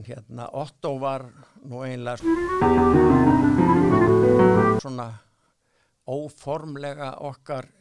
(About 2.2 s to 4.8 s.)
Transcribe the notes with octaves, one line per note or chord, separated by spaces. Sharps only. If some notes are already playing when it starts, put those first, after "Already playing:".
E4
F4
F#4
E2 G4
E2 G4
D#3 F#4
C3 F4
G2 D#4
G2 D4
F3 D#4
E4
D3 F4
G4
A2 F#4
F4
A2 F#4
B3
F#3
A2 G4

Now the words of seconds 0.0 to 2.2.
hérna Otto var nú einlega